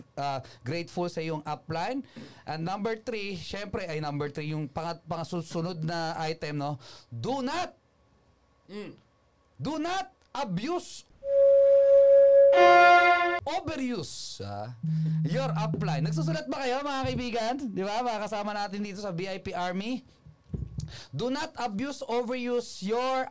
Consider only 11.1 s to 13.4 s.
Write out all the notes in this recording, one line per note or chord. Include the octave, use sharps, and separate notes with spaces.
C#5
F4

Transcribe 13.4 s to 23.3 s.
overuse ah, your upline. Nagsusulat ba kayo mga kaibigan? Di ba? Mga kasama natin dito sa VIP Army. Do not abuse, overuse your